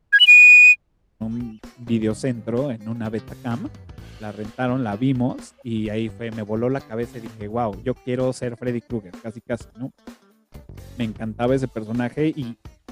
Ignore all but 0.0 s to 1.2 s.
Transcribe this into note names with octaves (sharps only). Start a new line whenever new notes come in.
G#6
F#7
D#7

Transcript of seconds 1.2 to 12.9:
un videocentro, en una Betacam. La rentaron, la vimos y ahí fue, me voló la cabeza y dije, wow, yo quiero ser Freddy Krueger, casi casi, ¿no? Me encantaba ese personaje y,